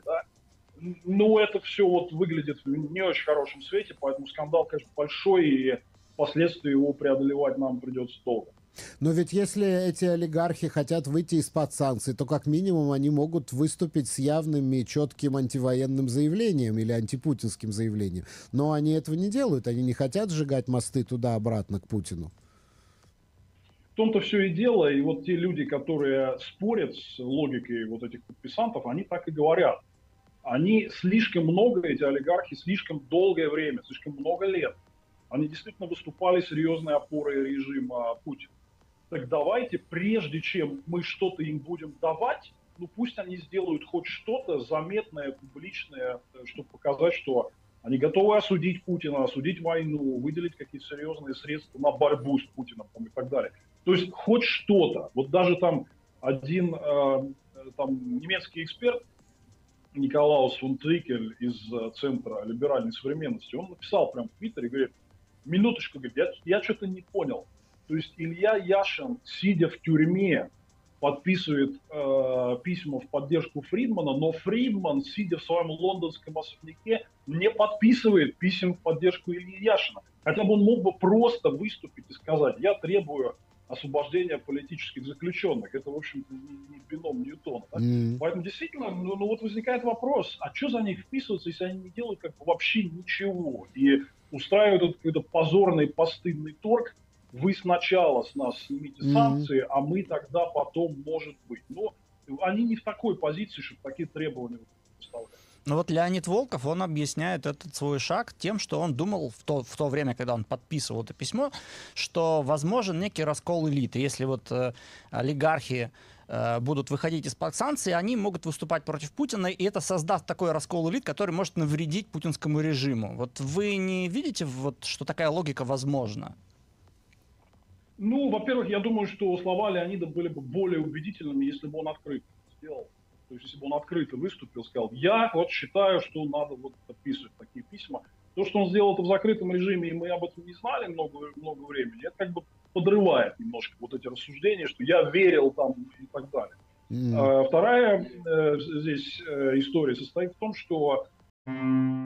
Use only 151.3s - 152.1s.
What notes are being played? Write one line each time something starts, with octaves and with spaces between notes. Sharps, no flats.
C3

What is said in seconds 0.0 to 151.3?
да, ну, это все вот выглядит в не очень хорошем свете, поэтому скандал, конечно, большой, и впоследствии его преодолевать нам придется долго. Но ведь если эти олигархи хотят выйти из-под санкций, то как минимум они могут выступить с явным и четким антивоенным заявлением или антипутинским заявлением. Но они этого не делают, они не хотят сжигать мосты туда-обратно к Путину. В том-то все и дело, и вот те люди, которые спорят с логикой вот этих подписантов, они так и говорят. Они слишком много, эти олигархи, слишком долгое время, слишком много лет– они действительно выступали серьезной опорой режима Путина. Так давайте, прежде чем мы что-то им будем давать, ну пусть они сделают хоть что-то заметное, публичное, чтобы показать, что они готовы осудить Путина, осудить войну, выделить какие-то серьезные средства на борьбу с Путиным и так далее. То есть хоть что-то. Вот даже там один э, там, немецкий эксперт Николаус фон из э, Центра либеральной современности, он написал прямо в Твиттере, говорит, минуточку, говорит, я, я что-то не понял. То есть Илья Яшин, сидя в тюрьме, подписывает э, письма в поддержку Фридмана, но Фридман, сидя в своем лондонском особняке, не подписывает писем в поддержку Ильи Яшина. Хотя бы он мог бы просто выступить и сказать, я требую освобождения политических заключенных. Это, в общем-то, не, не бином Ньютона. Да? Mm. Поэтому действительно, ну, ну вот возникает вопрос, а что за них вписываться, если они не делают как бы вообще ничего? И устраивают какой-то позорный, постыдный торг, вы сначала с нас снимите mm-hmm. санкции, а мы тогда потом, может быть. Но они не в такой позиции, чтобы такие требования выставлять. Ну вот Леонид Волков, он объясняет этот свой шаг тем, что он думал в то, в то время, когда он подписывал это письмо, что возможен некий раскол элиты. Если вот э, олигархи э, будут выходить из-под санкций, они могут выступать против Путина, и это создаст такой раскол элит, который может навредить путинскому режиму. Вот вы не видите, вот, что такая логика возможна? Ну, во-первых, я думаю, что слова Леонида были бы более убедительными, если бы он открыто сделал. То есть, если бы он открыто выступил, сказал, я вот считаю, что надо вот подписывать такие письма. То, что он сделал это в закрытом режиме, и мы об этом не знали много, много времени, это как бы подрывает немножко вот эти рассуждения, что я верил там и так далее. Mm. А, вторая э, здесь э, история состоит в том, что